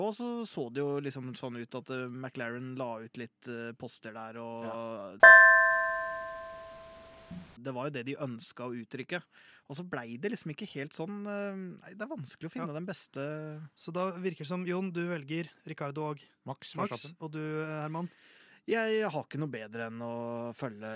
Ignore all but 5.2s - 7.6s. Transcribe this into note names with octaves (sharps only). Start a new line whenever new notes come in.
E5 C6 G6 A6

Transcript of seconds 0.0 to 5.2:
òg så, så det jo liksom sånn ut at eh, McLaren la ut litt poster der, og